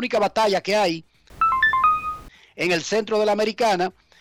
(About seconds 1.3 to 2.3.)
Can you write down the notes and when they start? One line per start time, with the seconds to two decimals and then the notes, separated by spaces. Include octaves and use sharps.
1.41 E6
1.52 C6
1.63 A6
1.73 C6
1.84 D#6